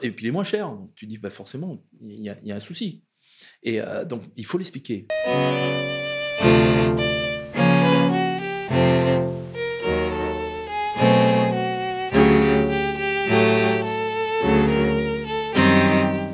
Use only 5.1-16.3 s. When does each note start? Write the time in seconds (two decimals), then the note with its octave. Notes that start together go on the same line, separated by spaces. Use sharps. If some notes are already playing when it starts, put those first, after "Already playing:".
Already playing: D#5
5.24 C#3 F#3 B3
5.53 D5
6.39 D2 C3 F3 A3
6.96 D5
7.54 C#3 F3 A#3 C#4
7.82 B4
8.10 F#4
8.40 G4
8.68 F2 C3 F3 A3 C4
9.54 A#4
9.82 D#2 D#3 F#3 A#4
10.11 A4
10.68 G#4
10.97 B2 F#3 A3 C4 G#4
11.54 F#4
12.11 D2 C#3 F#3 G4
12.40 G4
12.69 G4
12.97 G4
13.26 A2 F#3 A3
13.55 G4
13.83 A4
14.40 D2 C#3 F#3
14.68 A#4
15.26 A4
15.54 F#2 D#3 G3 C4 D#4 G4